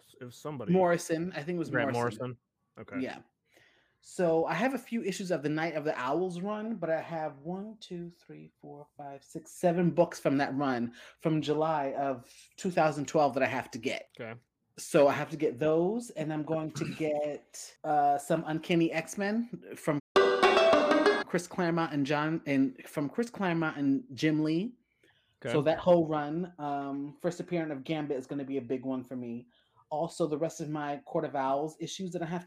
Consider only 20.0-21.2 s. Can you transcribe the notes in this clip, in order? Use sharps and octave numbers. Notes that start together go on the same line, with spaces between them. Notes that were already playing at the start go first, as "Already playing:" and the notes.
G4 B4
F#4 G4 G#5
E5
D4
D#4
G#4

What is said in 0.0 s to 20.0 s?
It was somebody. Morrison. I think it was Grant Morrison. Morrison. Okay. Yeah. So I have a few issues of the Night of the Owls run, but I have one, two, three, four, five, six, seven books from that run from July of 2012 that I have to get. Okay. So I have to get those, and I'm going to get uh, some Uncanny X Men from